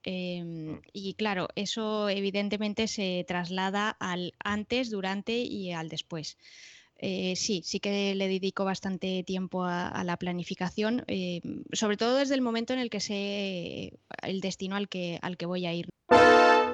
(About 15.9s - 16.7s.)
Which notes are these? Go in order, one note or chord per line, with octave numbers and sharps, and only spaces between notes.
B3 D#4 F4 A4 A5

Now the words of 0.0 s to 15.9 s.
Em, mm. y claro, eso evidentemente se traslada al antes, durante y al después. Eh, sí, sí que le dedico bastante tiempo a, la planificación, em, sobre todo desde el momento en el que sé el destino al que, al que voy a ir,